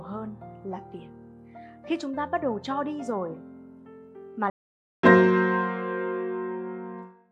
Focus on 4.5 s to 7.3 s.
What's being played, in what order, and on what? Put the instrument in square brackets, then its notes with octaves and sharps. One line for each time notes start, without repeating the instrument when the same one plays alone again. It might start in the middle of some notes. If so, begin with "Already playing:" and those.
[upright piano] F#3 A#3 C5 A#6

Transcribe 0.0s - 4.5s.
hơn là tiền. Khi chúng ta bắt đầu cho đi rồi mà